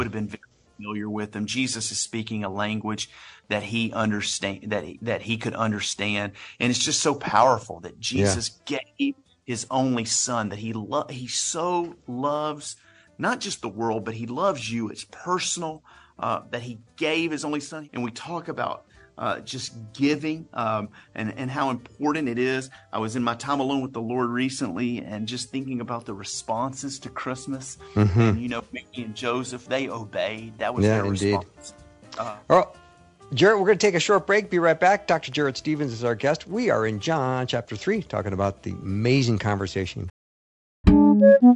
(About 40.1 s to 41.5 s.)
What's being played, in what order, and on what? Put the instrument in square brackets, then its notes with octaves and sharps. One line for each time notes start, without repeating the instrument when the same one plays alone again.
[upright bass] G#3 [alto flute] D4
[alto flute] C#5
B3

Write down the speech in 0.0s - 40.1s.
have been very familiar with him. Jesus is speaking a language that he understand, that he, that he could understand. And it's just so powerful that Jesus gave his only son that he lo- he so loves not just the world but he loves you it's personal uh, that he gave his only son and we talk about uh, just giving um, and and how important it is i was in my time alone with the lord recently and just thinking about the responses to christmas and you know mary and joseph they obeyed that was Mm-hmm. Yeah, their indeed. response uh, All right. Jarrett, we're going to take a short break. Be right back. Dr. Jarrett Stephens is our guest. We are in John chapter 3, talking about the amazing conversation